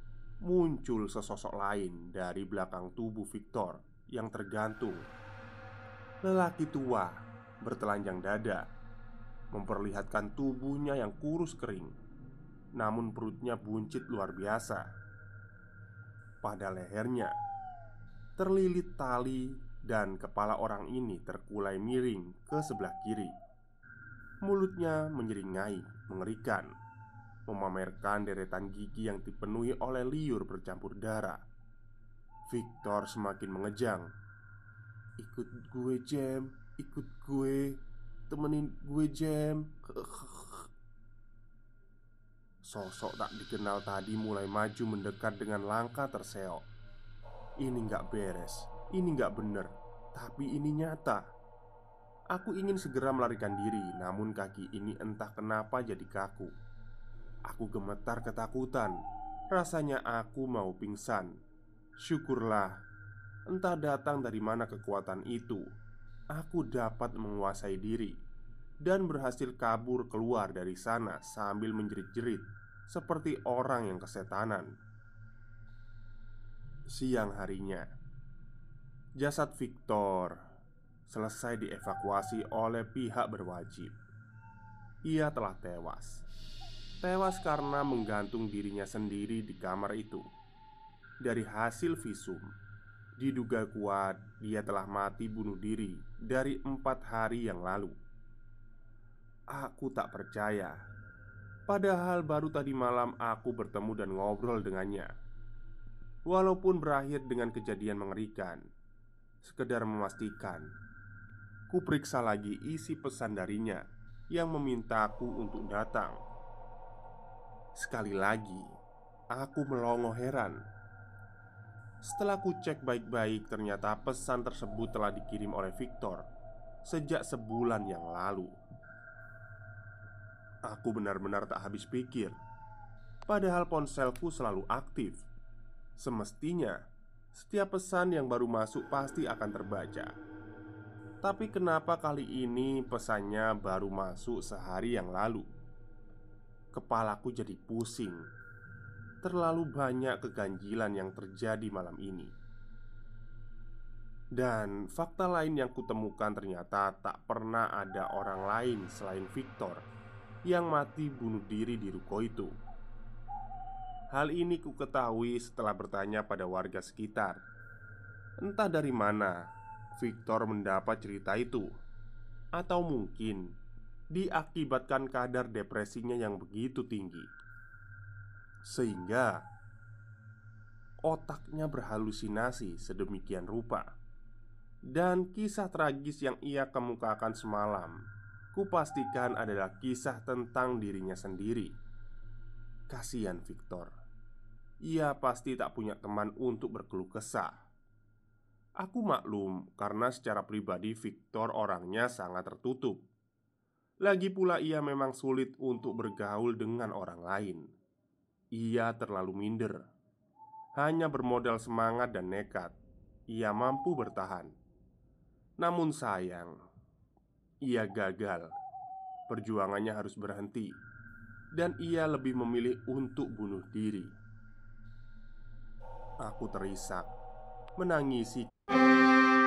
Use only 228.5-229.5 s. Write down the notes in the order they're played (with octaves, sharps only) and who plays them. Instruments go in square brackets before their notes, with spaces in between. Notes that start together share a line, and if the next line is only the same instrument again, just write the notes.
[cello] C4 [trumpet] G4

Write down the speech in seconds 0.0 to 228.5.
Muncul sesosok lain dari belakang tubuh Victor Yang tergantung Lelaki tua Bertelanjang dada Memperlihatkan tubuhnya yang kurus kering Namun perutnya buncit luar biasa pada lehernya. Terlilit tali dan kepala orang ini terkulai miring ke sebelah kiri. Mulutnya menyeringai, mengerikan, memamerkan deretan gigi yang dipenuhi oleh liur bercampur darah. Victor semakin mengejang. "Ikut gue, Jam, ikut gue, temenin gue, Jam." Sosok tak dikenal tadi mulai maju mendekat dengan langkah terseok. Ini nggak beres, ini nggak bener, tapi ini nyata. Aku ingin segera melarikan diri, namun kaki ini entah kenapa jadi kaku. Aku gemetar ketakutan. Rasanya aku mau pingsan. Syukurlah, entah datang dari mana kekuatan itu. Aku dapat menguasai diri dan berhasil kabur keluar dari sana sambil menjerit-jerit seperti orang yang kesetanan. Siang harinya, jasad Victor selesai dievakuasi oleh pihak berwajib. Ia telah tewas. Tewas karena menggantung dirinya sendiri di kamar itu. Dari hasil visum, diduga kuat dia telah mati bunuh diri dari empat hari yang lalu. Aku tak percaya, padahal baru tadi malam aku bertemu dan ngobrol dengannya. Walaupun berakhir dengan kejadian mengerikan, sekedar memastikan Kuperiksa lagi isi pesan darinya yang memintaku untuk datang. Sekali lagi, aku melongo heran. Setelah ku cek baik-baik, ternyata pesan tersebut telah dikirim oleh Victor sejak sebulan yang lalu. Aku benar-benar tak habis pikir. Padahal ponselku selalu aktif. Semestinya, setiap pesan yang baru masuk pasti akan terbaca. Tapi kenapa kali ini pesannya baru masuk sehari yang lalu? Kepalaku jadi pusing. Terlalu banyak keganjilan yang terjadi malam ini. Dan fakta lain yang kutemukan ternyata tak pernah ada orang lain selain Victor yang mati bunuh diri di ruko itu. Hal ini ku ketahui setelah bertanya pada warga sekitar. Entah dari mana Victor mendapat cerita itu, atau mungkin diakibatkan kadar depresinya yang begitu tinggi, sehingga otaknya berhalusinasi sedemikian rupa. Dan kisah tragis yang ia kemukakan semalam Kupastikan adalah kisah tentang dirinya sendiri Kasihan Victor Ia pasti tak punya teman untuk berkeluh kesah Aku maklum karena secara pribadi Victor orangnya sangat tertutup. Lagi pula ia memang sulit untuk bergaul dengan orang lain. Ia terlalu minder. Hanya bermodal semangat dan nekat, ia mampu bertahan. Namun sayang, ia gagal. Perjuangannya harus berhenti, dan ia lebih memilih untuk bunuh diri. Aku terisak menangisi